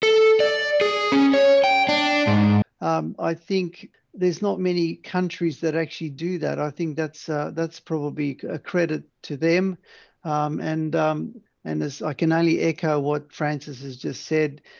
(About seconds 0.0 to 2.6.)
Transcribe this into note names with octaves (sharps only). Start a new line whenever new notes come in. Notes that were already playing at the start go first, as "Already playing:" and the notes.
A4
D5
G#4
C#4
C#5
G5
D4
G#2